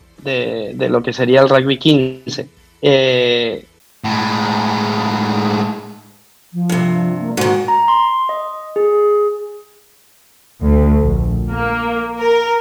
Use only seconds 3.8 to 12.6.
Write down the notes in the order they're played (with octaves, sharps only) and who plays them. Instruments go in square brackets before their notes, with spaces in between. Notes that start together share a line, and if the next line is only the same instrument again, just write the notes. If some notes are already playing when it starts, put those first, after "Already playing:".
[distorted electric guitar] A2 G#3
[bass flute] F3
[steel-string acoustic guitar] G2 C3
[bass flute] A#3
[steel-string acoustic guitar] G#2 D#3 [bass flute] F#4
[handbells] A#5
C6
D#5
G#4
[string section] D2
A#1
A#3
A#4